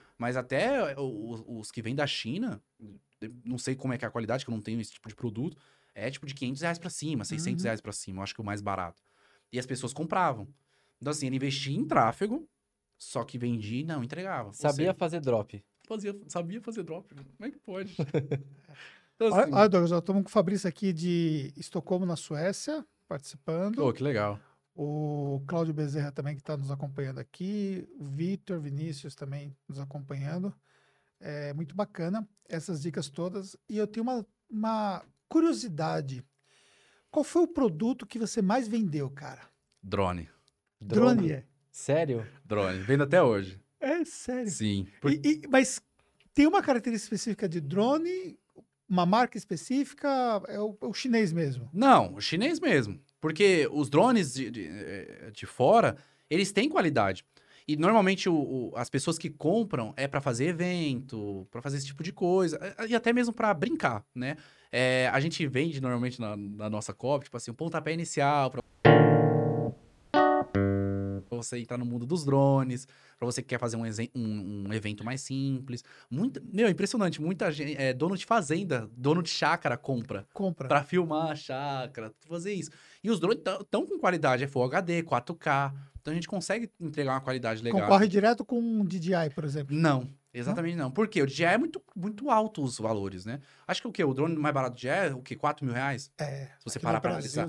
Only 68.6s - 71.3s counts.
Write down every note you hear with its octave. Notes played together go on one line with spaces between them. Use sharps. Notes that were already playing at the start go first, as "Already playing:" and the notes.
A#2 D3 D#3 C#4 F4
D4 F#4 D#5
G2